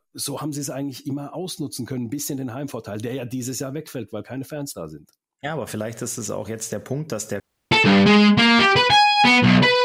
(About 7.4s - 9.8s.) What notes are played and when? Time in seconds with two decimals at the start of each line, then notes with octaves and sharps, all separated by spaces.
7.72 A4
7.85 G2
8.06 G#3
8.38 A#3
8.59 G4
8.76 B4
8.90 G#5
9.24 B3
9.43 B1
9.62 B4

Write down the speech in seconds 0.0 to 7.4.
so haben sie es eigentlich immer ausnutzen können, ein bisschen den Heimvorteil, der ja dieses Jahr wegfällt, weil keine Fans da sind. Ja, aber vielleicht ist es auch jetzt der Punkt, dass der